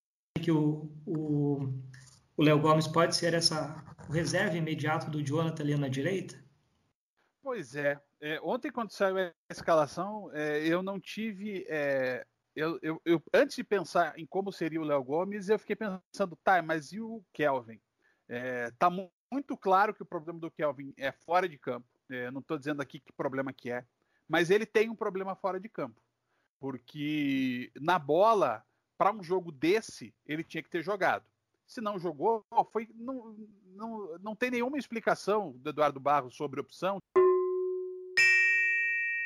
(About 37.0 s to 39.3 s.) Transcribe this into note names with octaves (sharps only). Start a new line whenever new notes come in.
F#4
A#6 D7 E7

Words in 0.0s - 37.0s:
que o, o o Léo Gomes pode ser essa reserva imediato do Jonathan ali na direita? Pois é. é ontem, quando saiu a escalação, é, eu não tive. É, eu, eu, eu, antes de pensar em como seria o Léo Gomes, eu fiquei pensando, tá, mas e o Kelvin? É, tá muito claro que o problema do Kelvin é fora de campo. É, não estou dizendo aqui que problema que é, mas ele tem um problema fora de campo. Porque na bola, para um jogo desse, ele tinha que ter jogado Se não jogou, foi não, não, não tem nenhuma explicação do Eduardo Barros sobre opção